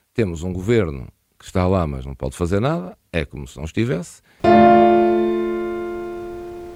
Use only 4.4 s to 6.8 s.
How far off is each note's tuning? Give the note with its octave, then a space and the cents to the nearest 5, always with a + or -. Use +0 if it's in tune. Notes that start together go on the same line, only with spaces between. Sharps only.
A3 +0 F4 +0 D5 +5